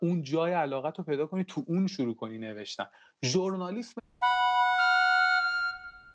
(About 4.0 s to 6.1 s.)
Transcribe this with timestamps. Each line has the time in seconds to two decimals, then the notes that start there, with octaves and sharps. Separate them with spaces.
4.22 F#5 B5
4.78 F6